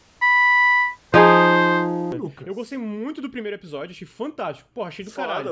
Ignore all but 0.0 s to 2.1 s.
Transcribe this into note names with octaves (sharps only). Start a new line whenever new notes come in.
B5
F3 D#4 G#4 C5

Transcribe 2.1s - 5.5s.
Ai, Lucas. eu gostei muito do primeiro episódio, achei fantástico. Porra, achei do Foda, caralho.